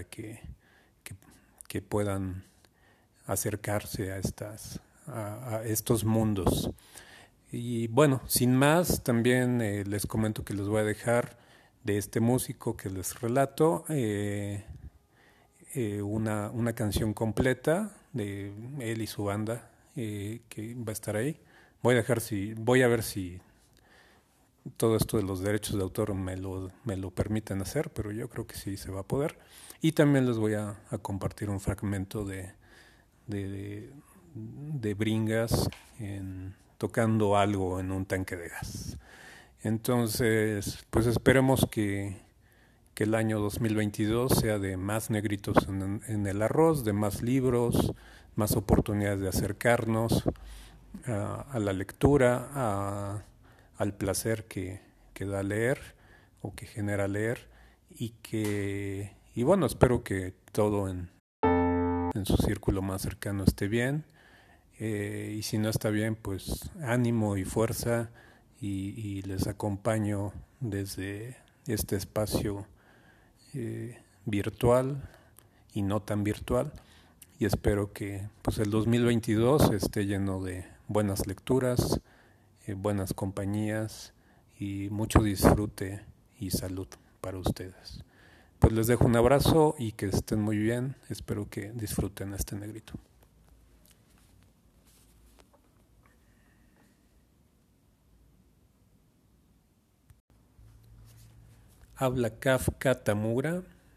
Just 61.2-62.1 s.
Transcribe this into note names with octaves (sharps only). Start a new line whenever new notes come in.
F2 A4